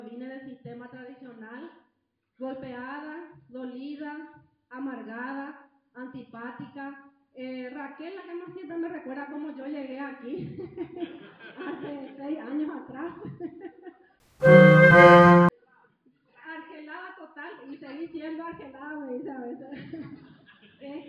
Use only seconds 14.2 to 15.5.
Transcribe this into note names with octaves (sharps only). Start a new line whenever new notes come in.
D#3 F#3 C5
F3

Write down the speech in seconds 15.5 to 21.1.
argelada total y seguí siendo argelada, me dice a veces. es